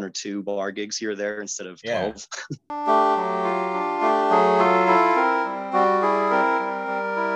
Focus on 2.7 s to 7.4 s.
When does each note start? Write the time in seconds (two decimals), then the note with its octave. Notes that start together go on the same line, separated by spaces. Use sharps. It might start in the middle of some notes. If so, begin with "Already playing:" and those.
Already playing: D4
2.87 A3 G4
3.16 F#3
3.44 F4
3.74 D4
4.01 A3 G4
4.31 F#3 G#4
4.59 F4 A4
4.87 E4 A4
5.16 C4 A#4
5.45 G3
5.73 G3 F#4
6.02 E4 G#4
6.31 C4 A#4
6.59 G3
6.87 G3
7.16 E4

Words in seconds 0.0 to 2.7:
or two bar gigs here or there instead of Yeah. 12.